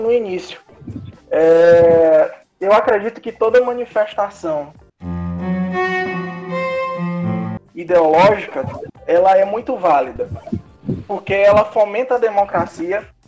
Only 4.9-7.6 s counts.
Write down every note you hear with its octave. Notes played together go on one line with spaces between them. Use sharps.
F2
F#3
F#4
F3
C5
F3
A2